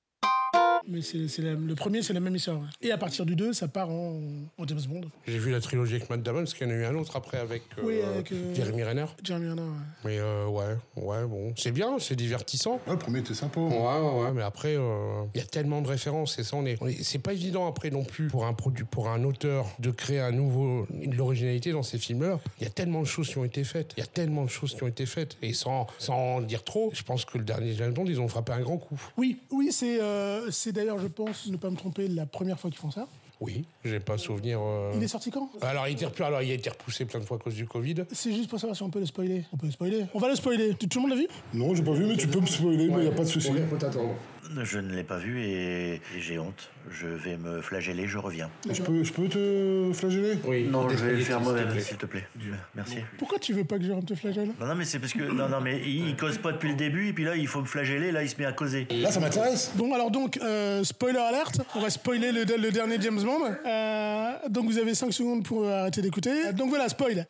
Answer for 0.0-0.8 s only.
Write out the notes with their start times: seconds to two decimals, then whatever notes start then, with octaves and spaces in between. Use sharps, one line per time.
0.23 G5 C6 D#6
0.53 F4 A#4 B4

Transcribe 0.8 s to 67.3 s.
Mais c'est c'est la- le premier, c'est la même histoire. Et à partir du 2, ça part en, en James Bond. J'ai vu la trilogie avec Matt Damon, parce qu'il y en a eu un autre après avec, euh, Oui, avec, euh, Jeremy Renner. Jeremy Renner. ouais. Mais euh, ouais, ouais, bon. C'est bien, c'est divertissant. Ouais, le premier était sympa. Ouais, ouais, ouais, mais après, euh, il y a tellement de références et ça, on est, on est- c'est pas évident après non plus pour un produit, pour un auteur de créer un nouveau, de l'originalité dans ces films-là. Il y a tellement de choses qui ont été faites. Il y a tellement de choses qui ont été faites et sans, sans en dire trop, je pense que le dernier James Bond, ils ont frappé un grand coup. Oui, oui, c'est euh, c'est d'ailleurs, je pense, ne pas me tromper, la première fois qu'ils font ça. Oui, j'ai pas souvenir. euh, Il est sorti quand? Alors, il était alors, il a été repoussé plein de fois à cause du Covid. C'est juste pour savoir si on peut le spoiler. On peut le spoiler. On va le spoiler. Tout le monde l'a vu? Non, j'ai pas vu, mais tu peux me spoiler, mais y a pas de souci. faut t'attendre. Je ne l'ai pas vu et, et j'ai honte. Je vais me flageller, je reviens. Je peux, je peux te flageller? Oui. Non, je vais le faire moi moi-même, s'il te plaît. Merci. Pourquoi tu veux pas que Jérôme te flagelle? Non, non, mais c'est parce que. Non, non, mais il, il cause pas depuis le début, et puis là, il faut me flageller, là, il se met à causer. Là, ça m'intéresse. Bon, alors donc, euh, spoiler alerte, on va spoiler le, le dernier James Bond. Euh, donc vous avez 5 secondes pour euh, arrêter d'écouter. Donc voilà, spoil.